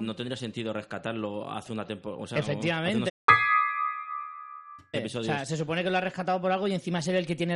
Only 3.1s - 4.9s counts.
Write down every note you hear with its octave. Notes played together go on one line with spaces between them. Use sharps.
D6 D#6 G#6 B6 C7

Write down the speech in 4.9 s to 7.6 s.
O episodios. sea, se supone que lo ha rescatado por algo y encima ser el que tiene